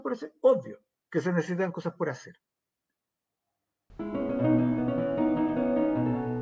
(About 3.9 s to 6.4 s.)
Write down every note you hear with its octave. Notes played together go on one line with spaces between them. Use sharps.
G#3 E4
B3 C#4
C#4
B2
D#4
E3 D#4
B3
C#4
E3
B3 D#4
E3 D#4
D#4
B3 C#4
C#4 D#4
B2
A4
B2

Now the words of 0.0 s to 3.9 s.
por hacer, obvio que se necesitan cosas por hacer.